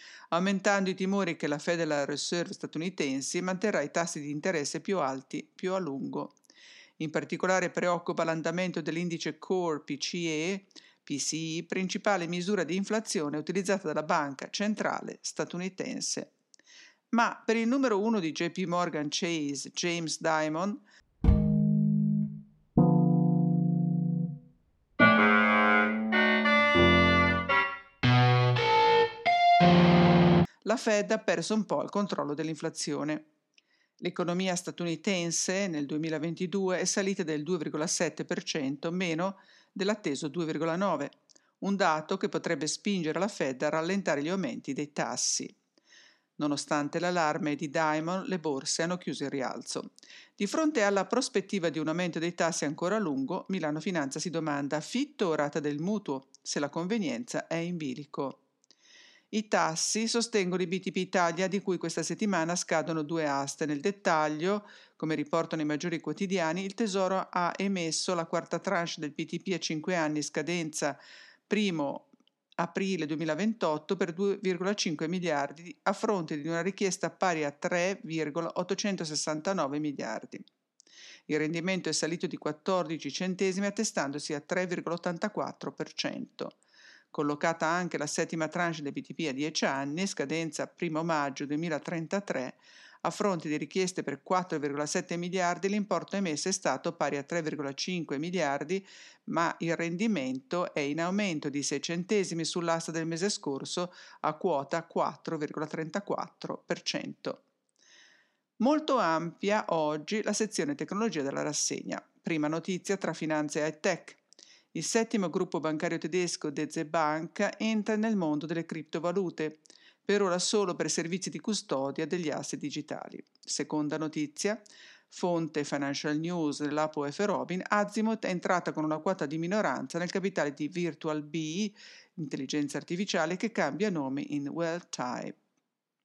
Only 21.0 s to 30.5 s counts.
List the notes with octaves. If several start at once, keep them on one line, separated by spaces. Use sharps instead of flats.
D#3 G#3
D3 F3 B3
A2 C#4 D4
G#2
D4 D#4 F#4
D4 D5
F1 F2
G3 C#4
B2
A#4 A5
F5
D#2 F3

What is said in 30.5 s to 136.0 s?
la Fed ha perso un po' il controllo dell'inflazione. L'economia statunitense nel 2022 è salita del 2,7%, meno dell'atteso 2,9%, un dato che potrebbe spingere la Fed a rallentare gli aumenti dei tassi. Nonostante l'allarme di Diamond, le borse hanno chiuso il rialzo. Di fronte alla prospettiva di un aumento dei tassi ancora a lungo, Milano Finanza si domanda affitto o rata del mutuo, se la convenienza è in bilico. I tassi sostengono i BTP Italia di cui questa settimana scadono due aste. Nel dettaglio, come riportano i maggiori quotidiani, il Tesoro ha emesso la quarta tranche del BTP a 5 anni scadenza primo aprile 2028 per 2,5 miliardi a fronte di una richiesta pari a 3,869 miliardi. Il rendimento è salito di 14 centesimi attestandosi a 3,84%. Collocata anche la settima tranche dei BTP a 10 anni, scadenza 1 maggio 2033, a fronte di richieste per 4,7 miliardi, l'importo emesso è stato pari a 3,5 miliardi, ma il rendimento è in aumento di 6 centesimi sull'asta del mese scorso a quota 4,34%. Molto ampia oggi la sezione tecnologia della rassegna. Prima notizia tra finanza e high tech. Il settimo gruppo bancario tedesco DZ Bank entra nel mondo delle criptovalute per ora solo per servizi di custodia degli asset digitali. Seconda notizia, fonte Financial News dell'Apo F. Robin, Azimut è entrata con una quota di minoranza nel capitale di Virtual B, intelligenza artificiale che cambia nome in WellType.